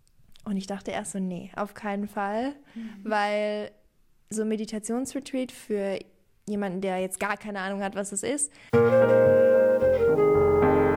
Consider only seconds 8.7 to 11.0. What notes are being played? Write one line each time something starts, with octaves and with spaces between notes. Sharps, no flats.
A#2 A#4
C5
G#3 D#4 A#4
C5
A#2
G#3 D#4 A#4
F1 C5
A#4
F2 D#3
G#4
F1
F2 D#3